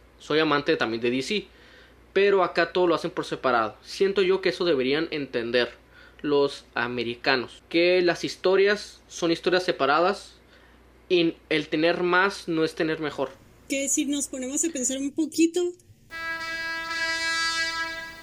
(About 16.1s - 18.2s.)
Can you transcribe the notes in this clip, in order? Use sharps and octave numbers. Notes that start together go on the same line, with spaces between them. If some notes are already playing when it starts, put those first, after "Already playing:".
Already playing: E4
E4
E4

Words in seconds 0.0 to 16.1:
Soy amante también de DC. Pero acá todo lo hacen por separado. Siento yo que eso deberían entender los americanos. Que las historias son historias separadas. Y el tener más no es tener mejor. Que si nos ponemos a pensar un poquito,